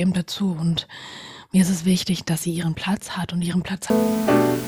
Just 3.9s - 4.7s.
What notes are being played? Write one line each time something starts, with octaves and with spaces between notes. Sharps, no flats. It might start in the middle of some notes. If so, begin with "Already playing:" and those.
Already playing: A3 B3
B2 A3 D4 G4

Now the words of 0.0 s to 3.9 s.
eben dazu und mir ist es wichtig, dass sie ihren Platz hat und ihren Platz